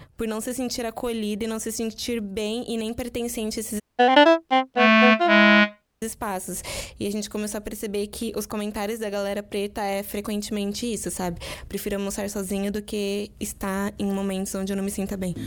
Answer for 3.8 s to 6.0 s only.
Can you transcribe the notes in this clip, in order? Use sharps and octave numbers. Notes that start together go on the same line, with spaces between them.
B3
C4
D4
E4
C4
A3 B3
B3
F4
G#3 E4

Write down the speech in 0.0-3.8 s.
por não se sentir acolhida e não se sentir bem e nem pertencente a esses